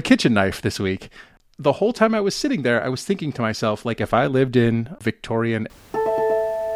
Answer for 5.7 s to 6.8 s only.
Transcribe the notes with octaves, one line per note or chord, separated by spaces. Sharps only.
A4
E5
A4
E5